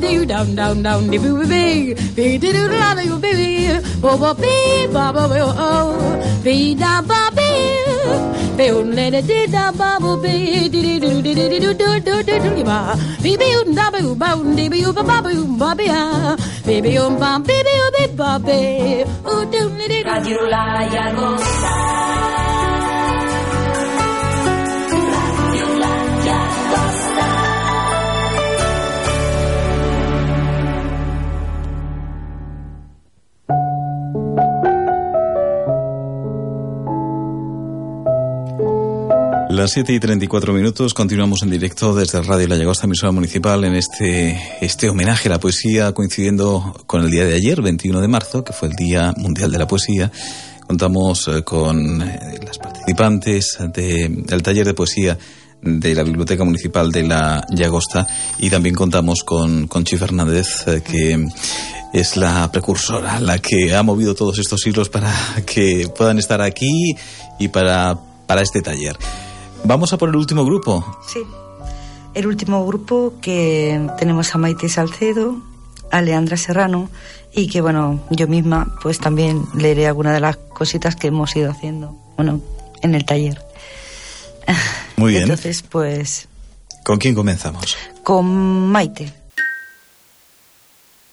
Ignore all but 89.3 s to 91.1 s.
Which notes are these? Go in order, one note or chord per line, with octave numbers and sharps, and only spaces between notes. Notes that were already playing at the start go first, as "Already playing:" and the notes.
G6 A#6